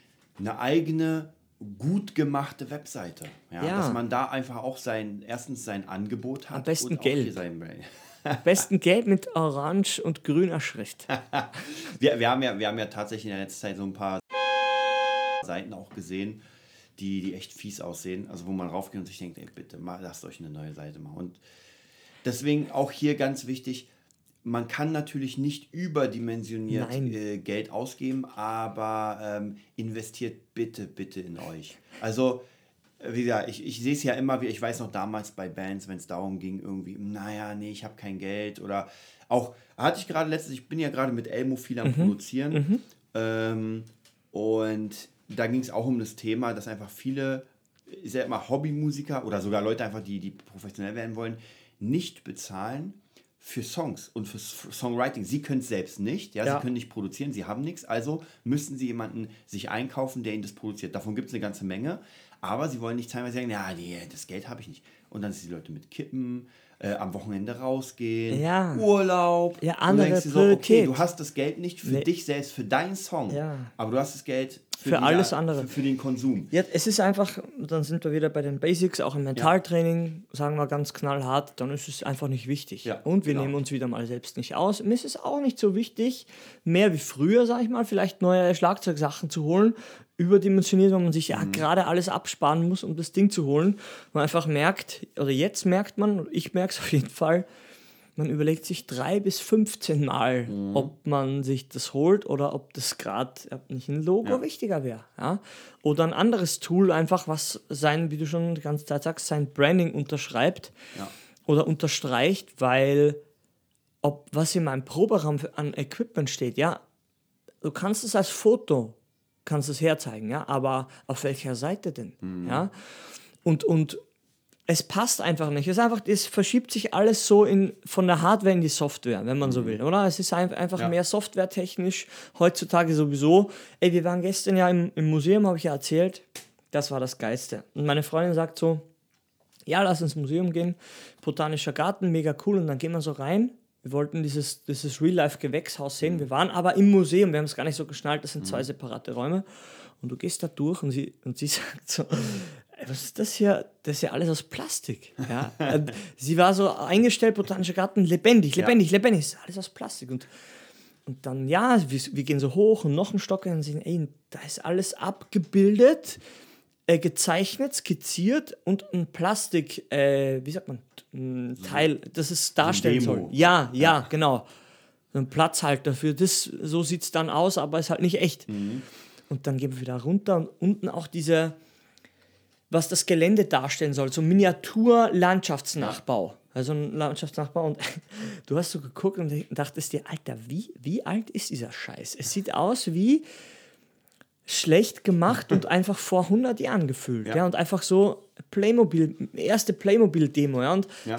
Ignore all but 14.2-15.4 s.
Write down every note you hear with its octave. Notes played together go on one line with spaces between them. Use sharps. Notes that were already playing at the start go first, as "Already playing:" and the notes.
C5 G#5